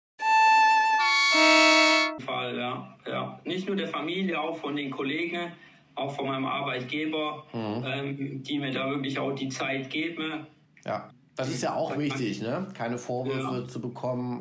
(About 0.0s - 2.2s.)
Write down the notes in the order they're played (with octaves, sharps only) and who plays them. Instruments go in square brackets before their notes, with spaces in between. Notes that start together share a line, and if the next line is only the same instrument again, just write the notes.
[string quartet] A5
[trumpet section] F4 C#6
[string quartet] D#4 E5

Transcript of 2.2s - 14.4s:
Fall, ja. ja. Nicht nur der Familie, auch von den Kollegen auch von meinem Arbeitgeber, mhm. ähm, die mir da wirklich auch die Zeit geben. Ja. Das ist ja auch wichtig, ne? keine Vorwürfe ja. zu bekommen